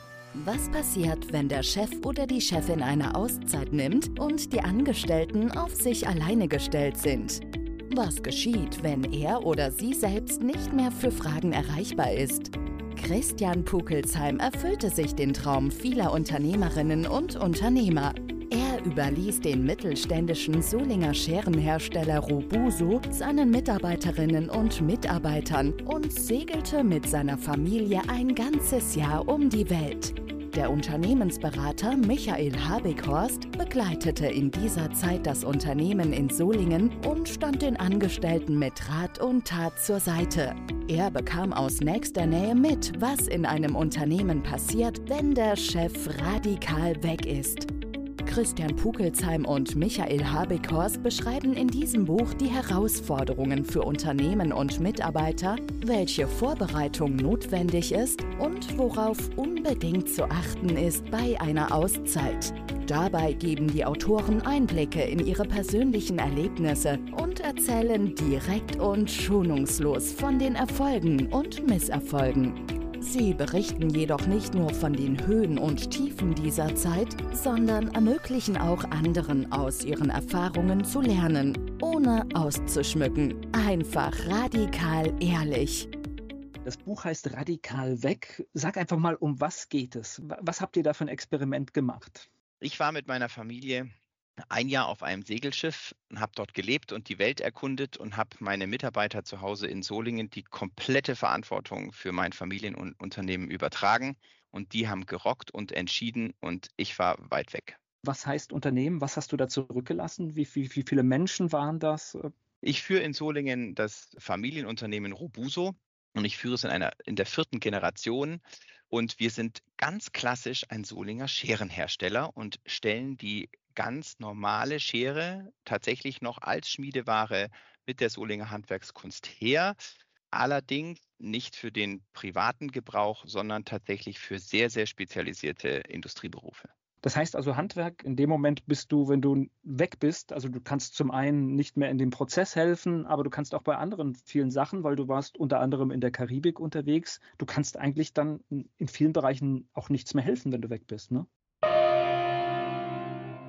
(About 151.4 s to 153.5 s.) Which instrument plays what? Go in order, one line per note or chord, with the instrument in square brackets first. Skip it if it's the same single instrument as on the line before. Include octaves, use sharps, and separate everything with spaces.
[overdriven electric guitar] C3 E4 [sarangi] F4 [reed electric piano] D#5